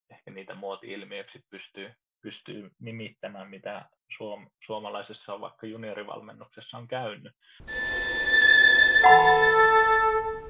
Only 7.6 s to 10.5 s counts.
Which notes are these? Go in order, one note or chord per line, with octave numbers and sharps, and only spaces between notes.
A6
A4 F#5 B5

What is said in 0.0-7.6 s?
ehkä niitä muoti-ilmiöiksi pystyy, pystyy nimittämään, mitä suom, suomalaisessa on vaikka juniorivalmennuksessa on käynyt,